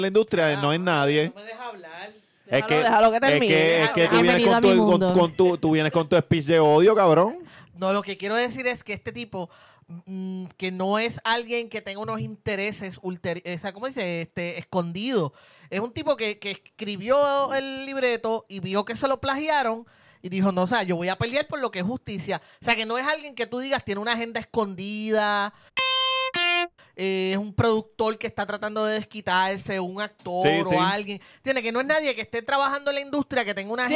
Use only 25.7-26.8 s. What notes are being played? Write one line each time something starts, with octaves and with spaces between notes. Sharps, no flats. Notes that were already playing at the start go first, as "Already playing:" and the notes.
C5
F4